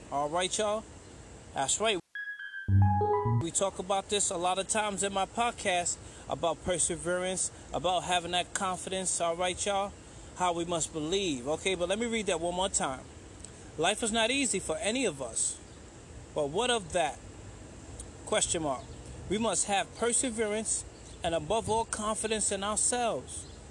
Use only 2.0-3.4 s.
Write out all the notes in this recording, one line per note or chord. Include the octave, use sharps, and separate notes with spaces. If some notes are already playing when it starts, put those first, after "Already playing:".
G#6
G6
G2
G#5
G#4
B5
A#2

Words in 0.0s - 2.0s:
All right, y'all? That's right.